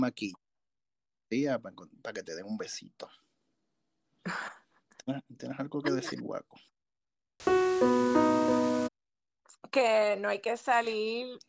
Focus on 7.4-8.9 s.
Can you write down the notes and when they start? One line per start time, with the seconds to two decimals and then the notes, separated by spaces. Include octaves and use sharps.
7.47 F#4
7.81 B3
8.15 D#4
8.48 B3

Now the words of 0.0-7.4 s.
maquillada para, para que te den un besito. ¿Tienes, tienes algo que decir, Guaco?